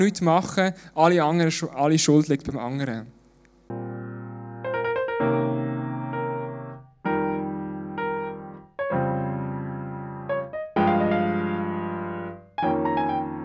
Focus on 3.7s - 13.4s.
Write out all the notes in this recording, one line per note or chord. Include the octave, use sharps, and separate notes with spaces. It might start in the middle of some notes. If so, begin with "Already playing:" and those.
Already playing: A#2 G3 C4
C5
A#4
A#4
C5
A#4
C3 D#3 A#3 C#4
A#4
F2 D#3 G3 A#4
A#4
C#5
F2 C#3 G3 C4 C5
C#5
D#5
G2 F3 G#3 G5
F5
D#5
F5
G#5
F2 D#3 A#3 C#4 G5
A#5
G#5
G5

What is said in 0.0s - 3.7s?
nichts machen, alle, anderen, alle Schuld liegt beim anderen.